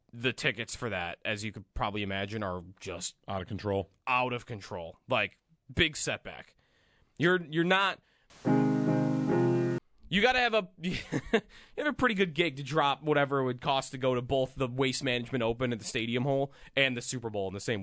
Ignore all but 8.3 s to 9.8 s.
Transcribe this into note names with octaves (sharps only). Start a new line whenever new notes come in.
C3 D#3 G#3 C4
C3 D#3 G#3 C4
C3 F3 G#3